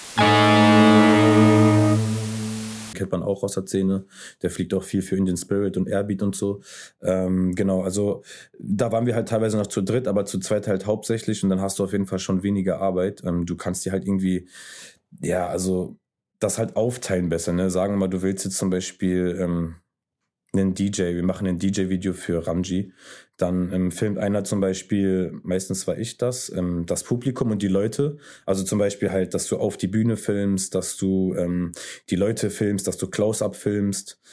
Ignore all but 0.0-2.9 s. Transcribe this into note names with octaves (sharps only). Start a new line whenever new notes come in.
A2 D#4 D#5 G#5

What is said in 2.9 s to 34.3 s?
kennt man auch aus der Szene. Der fliegt auch viel für Indian Spirit und Airbeat und so. Ähm, genau, also da waren wir halt teilweise noch zu dritt, aber zu zweit halt hauptsächlich und dann hast du auf jeden Fall schon weniger Arbeit. Ähm, du kannst dir halt irgendwie, ja, also das halt aufteilen besser. Ne? Sagen wir mal, du willst jetzt zum Beispiel ähm, einen DJ, wir machen ein DJ-Video für Ramji. Dann ähm, filmt einer zum Beispiel, meistens war ich das, ähm, das Publikum und die Leute. Also zum Beispiel halt, dass du auf die Bühne filmst, dass du ähm, die Leute filmst, dass du Close-Up filmst.